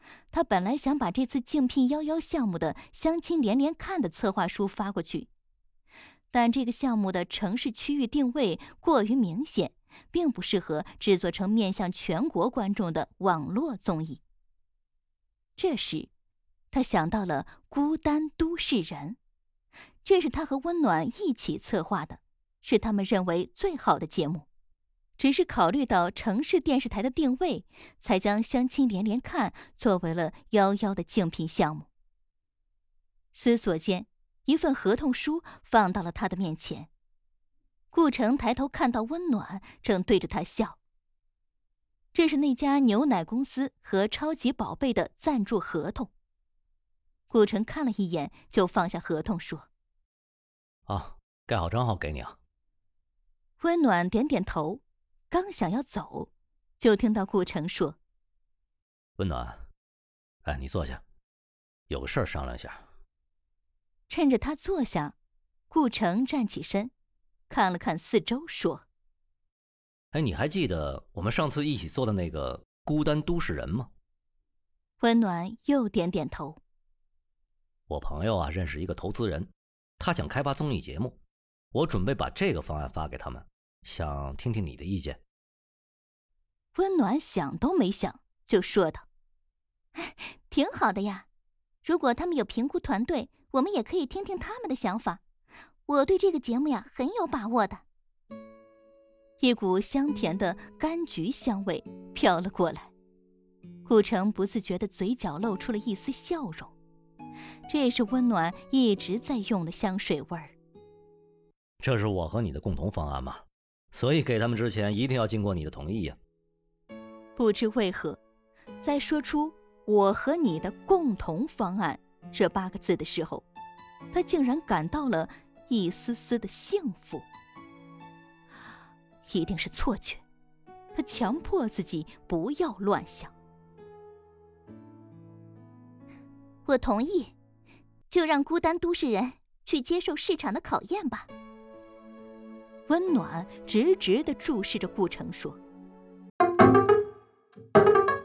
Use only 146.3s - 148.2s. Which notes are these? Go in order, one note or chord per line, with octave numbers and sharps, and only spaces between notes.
F4
A1 G2 E3 G3 C4 F#4
G4
G#4
G#2 D#3 G3 G#4
G#4
G4
C#5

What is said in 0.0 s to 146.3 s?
他本来想把这次竞聘幺幺项目的相亲连连看的策划书发过去，但这个项目的城市区域定位过于明显，并不适合制作成面向全国观众的网络综艺。这时，他想到了《孤单都市人》，这是他和温暖一起策划的，是他们认为最好的节目。只是考虑到城市电视台的定位，才将《相亲连连看》作为了幺幺的竞聘项目。思索间，一份合同书放到了他的面前。顾城抬头看到温暖正对着他笑。这是那家牛奶公司和超级宝贝的赞助合同。顾城看了一眼，就放下合同说：“啊，盖好章号给你啊。”温暖点点头。刚想要走，就听到顾城说：“温暖，哎，你坐下，有个事儿商量一下。”趁着他坐下，顾城站起身，看了看四周，说：“哎，你还记得我们上次一起做的那个孤单都市人吗？”温暖又点点头。我朋友啊，认识一个投资人，他想开发综艺节目，我准备把这个方案发给他们。想听听你的意见。温暖想都没想就说道：“挺好的呀，如果他们有评估团队，我们也可以听听他们的想法。我对这个节目呀很有把握的。”一股香甜的柑橘香味飘了过来，顾城不自觉的嘴角露出了一丝笑容。这是温暖一直在用的香水味儿。这是我和你的共同方案嘛？所以给他们之前一定要经过你的同意呀。不知为何，在说出“我和你的共同方案”这八个字的时候，他竟然感到了一丝丝的幸福。一定是错觉，他强迫自己不要乱想。我同意，就让孤单都市人去接受市场的考验吧。温暖直直的注视着顾城，说